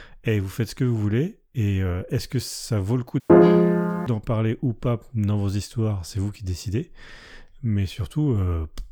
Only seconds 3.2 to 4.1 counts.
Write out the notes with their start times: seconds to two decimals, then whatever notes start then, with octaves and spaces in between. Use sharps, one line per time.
3.30 F3 G#3